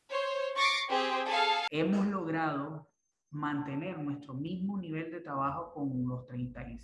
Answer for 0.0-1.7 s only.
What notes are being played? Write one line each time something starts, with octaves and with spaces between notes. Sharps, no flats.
C5 C#5
C#6 D6 A6 A#6 C7 D7
C4 G4 G#4
G#4 A4 F5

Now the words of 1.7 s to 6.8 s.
Hemos logrado mantener nuestro mismo nivel de trabajo con los, 30,